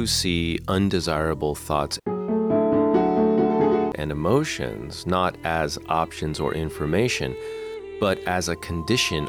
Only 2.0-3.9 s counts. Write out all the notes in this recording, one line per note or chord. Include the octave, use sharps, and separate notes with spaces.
F#3 G#4
A3
D3 E4
D3
F#3 F#4
A3
D3 F#4
A4
D3 G#4
F#4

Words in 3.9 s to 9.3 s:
and emotions not as options or information, but as a condition